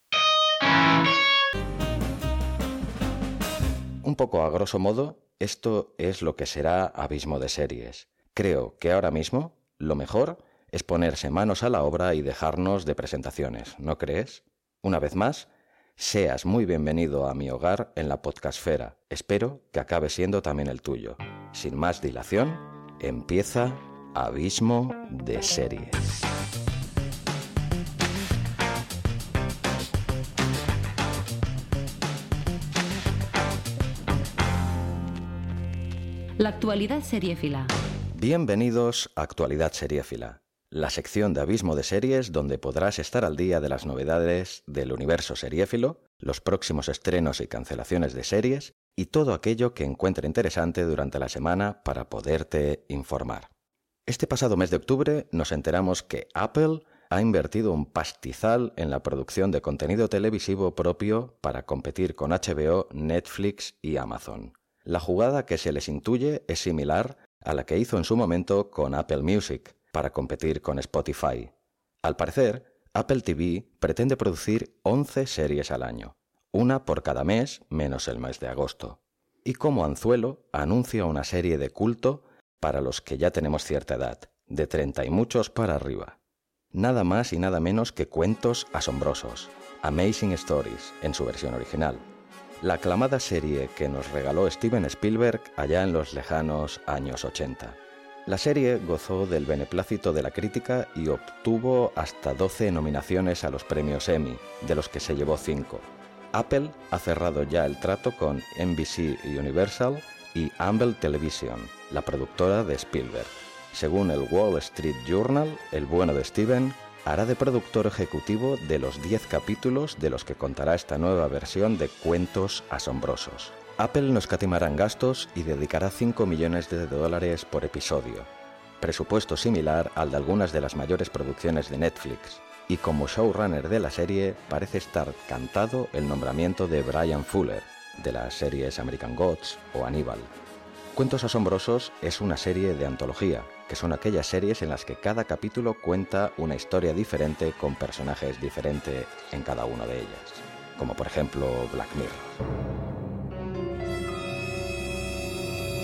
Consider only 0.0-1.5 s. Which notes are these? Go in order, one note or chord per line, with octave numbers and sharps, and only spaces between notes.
D#5
E3 C#4
C#5